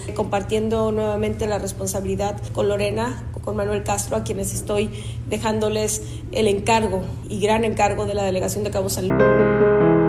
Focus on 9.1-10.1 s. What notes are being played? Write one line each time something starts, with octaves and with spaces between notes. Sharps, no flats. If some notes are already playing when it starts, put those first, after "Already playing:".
Already playing: C2 C3 E3
G#3 C5
G#3
G#3
E3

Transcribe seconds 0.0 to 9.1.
compartiendo nuevamente la responsabilidad con Lorena, con Manuel Castro, a quienes estoy dejándoles el encargo y gran encargo de la delegación de Cabo San